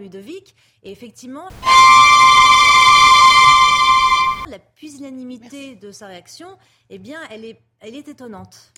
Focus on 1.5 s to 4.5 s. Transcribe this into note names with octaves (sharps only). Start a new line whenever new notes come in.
C6 D6